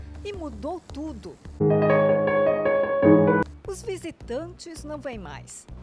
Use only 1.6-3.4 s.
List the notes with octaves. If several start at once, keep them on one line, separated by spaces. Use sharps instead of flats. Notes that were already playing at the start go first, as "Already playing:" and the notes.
Already playing: G#2 D#3 G#3
D#5
D#5
C#5
C#5
C#5
D#5
C#5
C#5
G#2 E3 G#3 D#4 C#5
B4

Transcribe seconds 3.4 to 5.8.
Os visitantes não vêm mais